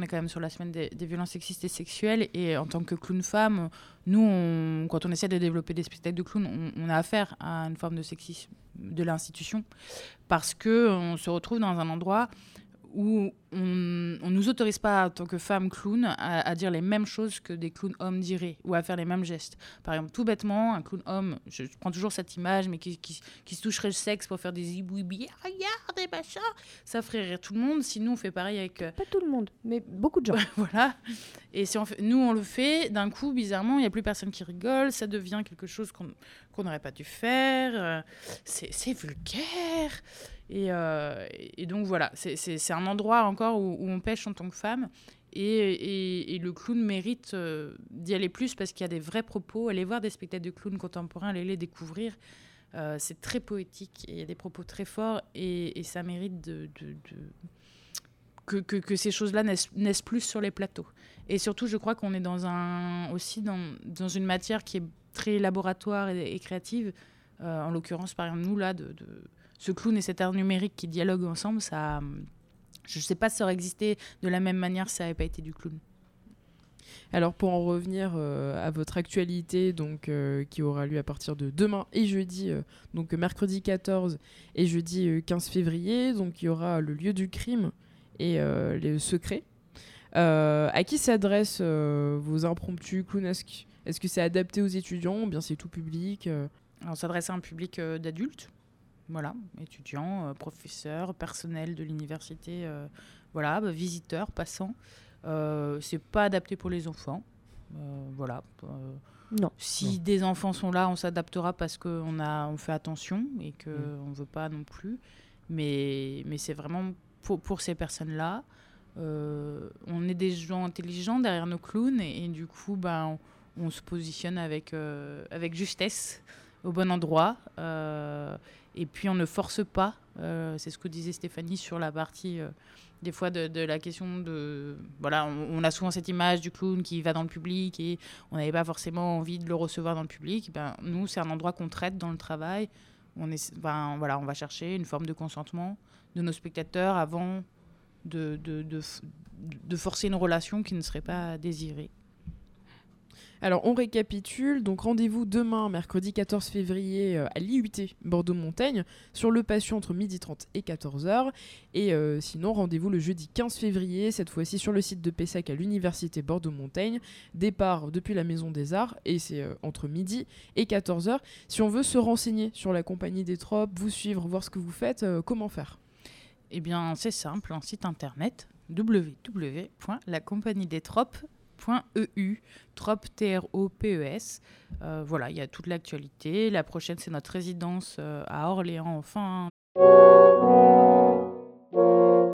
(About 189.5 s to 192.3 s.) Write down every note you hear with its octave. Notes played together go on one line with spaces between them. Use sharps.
F#2 B2 F#4 G4 B4 C#5
F#2 B2 F#3 A#3 B3
F3 A#3 F4 A#4 C5 C#5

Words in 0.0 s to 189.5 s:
est quand même sur la semaine des, violences sexistes et sexuelles. Et en tant que clown femme, nous, quand on essaie de développer des spectacles de clown, on, a affaire à une forme de sexisme de l'institution parce que on se retrouve dans un endroit où on ne nous autorise pas, en tant que femme clown, à, dire les mêmes choses que des clowns hommes diraient, ou à faire les mêmes gestes. Par exemple, tout bêtement, un clown homme, je, prends toujours cette image, mais qui, qui, se toucherait le sexe pour faire des zibouibis, regarde, des machins, ça ferait rire tout le monde. Si nous, on fait pareil avec... Euh, pas tout le monde, mais beaucoup de gens. voilà. Et si on fait, nous, on le fait, d'un coup, bizarrement, il n'y a plus personne qui rigole, ça devient quelque chose qu'on n'aurait pas dû faire, euh, c'est vulgaire. Euh, et, donc voilà, c'est un endroit encore où, on pêche en tant que femme. Et, le clown mérite euh, d'y aller plus parce qu'il y a des vrais propos. Aller voir des spectacles de clown contemporains, aller les découvrir, euh, c'est très poétique. Il y a des propos très forts et, ça mérite que, ces choses-là naissent, plus sur les plateaux. Et surtout, je crois qu'on est aussi dans, dans, une matière qui est très laboratoire et, créative. en l'occurrence, par exemple, nous, là, de ce clown et cet art numérique qui dialoguent ensemble, ça, je ne sais pas si ça aurait existé de la même manière si ça n'avait pas été du clown. Alors pour en revenir euh, à votre actualité, donc euh, qui aura lieu à partir de demain et jeudi, euh, donc mercredi 14 et jeudi 15 février, donc il y aura le lieu du crime et les secrets. à qui s'adressent vos impromptus clownesques Est-ce que c'est adapté aux étudiants? Ou bien c'est tout public On s'adresse à un public d'adultes voilà, étudiants, euh, professeurs, personnel de l'université, euh, voilà, bah, visiteurs, passants. Euh, c'est pas adapté pour les enfants. voilà. non. Si des enfants sont là, on s'adaptera parce qu'on a, on fait attention et qu'on mm. ne veut pas non plus. Mais, mais c'est vraiment pour, pour ces personnes-là. on est des gens intelligents derrière nos clowns et, du coup, ben, on, se positionne avec, avec justesse au bon endroit. Euh, et puis on ne force pas. Euh, c'est ce que disait Stéphanie sur la partie euh, des fois de, la question de voilà on, a souvent cette image du clown qui va dans le public et on n'avait pas forcément envie de le recevoir dans le public. Ben, nous c'est un endroit qu'on traite dans le travail. On est ben, voilà on va chercher une forme de consentement de nos spectateurs avant de, de, de forcer une relation qui ne serait pas désirée. Alors on récapitule, donc rendez-vous demain, mercredi 14 février, euh, à l'IUT Bordeaux-Montaigne, sur le patient entre 12h30 et 14h. Et euh, sinon, rendez-vous le jeudi 15 février, cette fois-ci sur le site de PESAC à l'Université Bordeaux-Montaigne. Départ depuis la Maison des Arts, et c'est euh, entre midi et 14h. Si on veut se renseigner sur la compagnie des tropes, vous suivre, voir ce que vous faites, comment faire? Eh bien, c'est simple, un site internet www.lacompagniedestropes.com .eu, trop T-R-O-P-E-S. Euh, voilà, il y a toute l'actualité. La prochaine, c'est notre résidence euh, à Orléans en fin